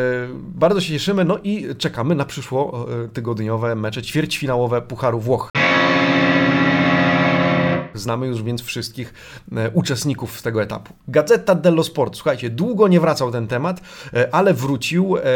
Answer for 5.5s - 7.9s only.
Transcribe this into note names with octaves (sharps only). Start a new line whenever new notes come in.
F2 C#3